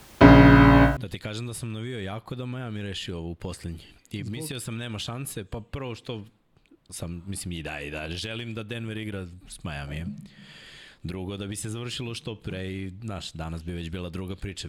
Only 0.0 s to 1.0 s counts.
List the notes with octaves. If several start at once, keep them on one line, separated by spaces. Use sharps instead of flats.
A#1 C#3